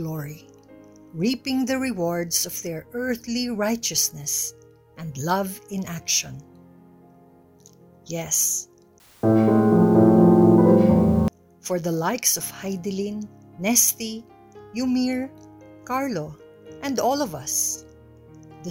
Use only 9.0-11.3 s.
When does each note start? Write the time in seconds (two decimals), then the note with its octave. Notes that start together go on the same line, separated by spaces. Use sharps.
9.23 A2
9.48 G#3
9.72 F3
9.95 A2
10.18 F3
10.43 A2
10.58 B4
10.65 G3 C5
10.89 E2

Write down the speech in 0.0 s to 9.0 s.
glory, reaping the rewards of their earthly righteousness and love in action. Yes,